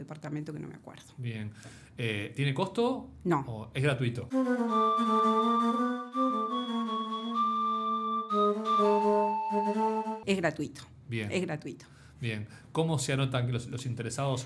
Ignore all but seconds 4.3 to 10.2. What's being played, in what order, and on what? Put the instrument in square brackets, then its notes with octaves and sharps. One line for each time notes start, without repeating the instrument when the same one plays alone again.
[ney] C4
B3
A#3
[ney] A3 [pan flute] D6
[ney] A#3
A3
A3
A#3
A#3
C4
B3
[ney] C4 [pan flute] D6
[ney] A3
[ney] B3 [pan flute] C#6
[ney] A#3
[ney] A3 [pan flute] C#6
[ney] A#3
A3
[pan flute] C#6
[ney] A#3
[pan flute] D6
[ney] A3
[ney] G#3 [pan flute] D#6
[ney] A3
[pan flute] D6
[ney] G#3
[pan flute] A5
[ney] G#3
G#3
G#3
A3
A3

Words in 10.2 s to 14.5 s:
Es gratuito. Bien. Es gratuito. Bien. ¿Cómo se anotan los, interesados